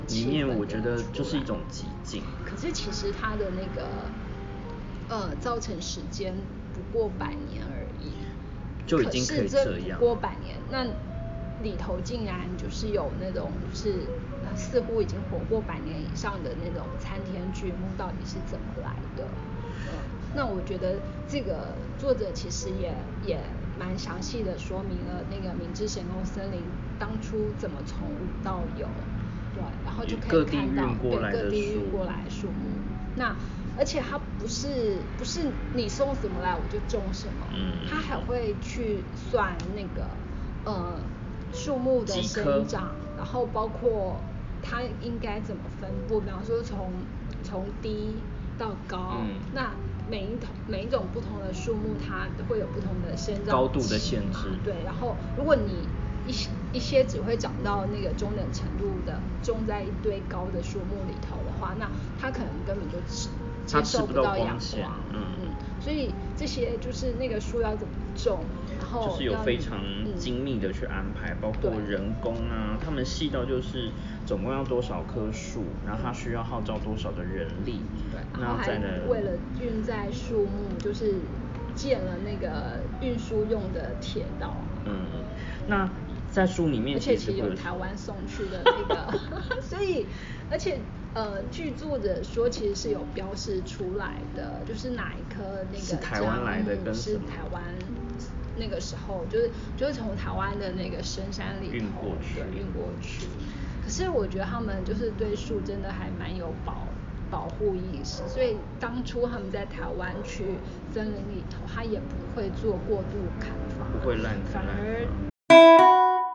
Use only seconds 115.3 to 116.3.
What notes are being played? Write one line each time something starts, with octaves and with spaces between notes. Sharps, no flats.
E4
F#4